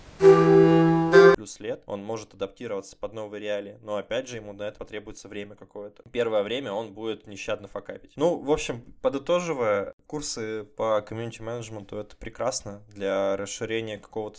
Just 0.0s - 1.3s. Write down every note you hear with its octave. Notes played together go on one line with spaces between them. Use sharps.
E3 G4
F3 G4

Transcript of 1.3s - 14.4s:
плюс лет, он может адаптироваться под новые реалии. Но опять же, ему на это потребуется время какое-то. Первое время он будет нещадно факапить. Ну, в общем, подытоживая, курсы по комьюнити-менеджменту это прекрасно для расширения какого-то